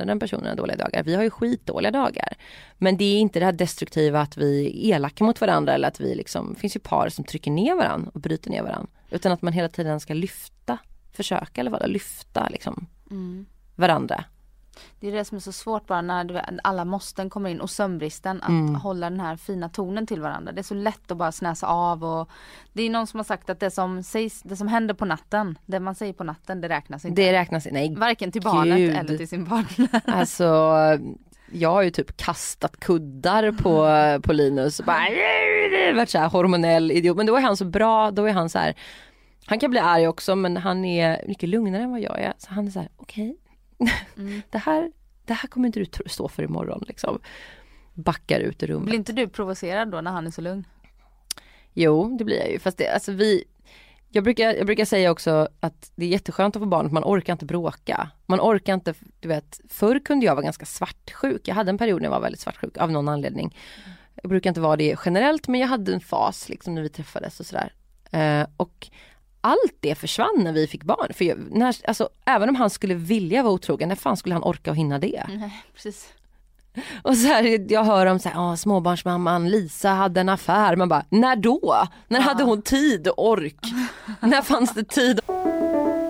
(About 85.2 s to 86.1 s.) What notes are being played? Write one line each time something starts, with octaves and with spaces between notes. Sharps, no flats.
F#4
E4
E4
D4
E4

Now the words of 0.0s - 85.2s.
den personen har dåliga dagar. Vi har ju skitdåliga dagar. Men det är inte det här destruktiva att vi är elaka mot varandra eller att vi liksom, det finns ju par som trycker ner varandra och bryter ner varandra. Utan att man hela tiden ska lyfta, försöka eller vad lyfta liksom mm. varandra. Det är det som är så svårt bara när alla måsten kommer in och sömnbristen att mm. hålla den här fina tonen till varandra. Det är så lätt att bara snäsa av och Det är någon som har sagt att det som sägs, det som händer på natten, det man säger på natten det räknas inte. Det räknas nej. Varken till barnet Gud. eller till sin partner. Alltså jag har ju typ kastat kuddar på, på Linus. Bara, varit så här hormonell idiot. Men då är han så bra, då är han så här han kan bli arg också men han är mycket lugnare än vad jag är. Så han är så här, okej, okay, Mm. det, här, det här kommer inte du stå för imorgon liksom. Backar ut ur rummet. Blir inte du provocerad då när han är så lugn? Jo det blir jag ju fast det, alltså vi jag brukar, jag brukar säga också att det är jätteskönt att få barn, man orkar inte bråka. Man orkar inte, du vet, förr kunde jag vara ganska svartsjuk. Jag hade en period när jag var väldigt svartsjuk av någon anledning. Jag brukar inte vara det generellt men jag hade en fas liksom när vi träffades och sådär. Eh, och allt det försvann när vi fick barn. För jag, när, alltså, även om han skulle vilja vara otrogen, när fan skulle han orka och hinna det? Nej, precis. Och så här, jag hör om så här, småbarnsmamman Lisa hade en affär. Man bara, när då? När ja. hade hon tid och ork? när fanns det tid